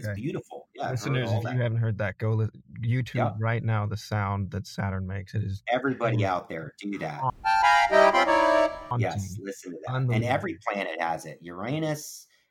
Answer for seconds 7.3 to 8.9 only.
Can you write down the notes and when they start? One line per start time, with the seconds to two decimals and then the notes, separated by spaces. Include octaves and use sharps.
7.45 G5 A5 F6
7.63 F5 G5 G#5 A#5 B5
7.92 G3 D#4 E4 G4 D#5 G5
8.14 C4 C#4 F4 G5 B5 C6
8.27 D#4 E4 C#5 D5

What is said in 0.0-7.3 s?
Okay. It's beautiful. Yeah, listeners, if that. you haven't heard that, go YouTube yep. right now. The sound that Saturn makes it is everybody out there do that.